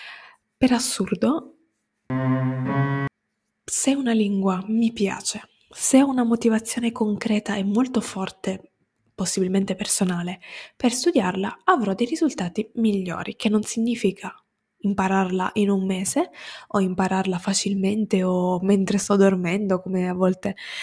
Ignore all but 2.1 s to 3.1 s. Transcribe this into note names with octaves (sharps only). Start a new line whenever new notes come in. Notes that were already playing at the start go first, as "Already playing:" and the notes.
Already playing: C3
C#3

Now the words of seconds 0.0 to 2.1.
Per assurdo,